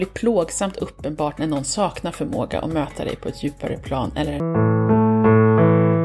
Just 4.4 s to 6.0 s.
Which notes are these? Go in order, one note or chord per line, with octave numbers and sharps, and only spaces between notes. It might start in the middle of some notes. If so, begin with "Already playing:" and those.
Already playing: E3
A2
A3
A2
E3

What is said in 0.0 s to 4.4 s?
bli plågsamt uppenbart när någon saknar förmåga att möta dig på ett djupare plan eller är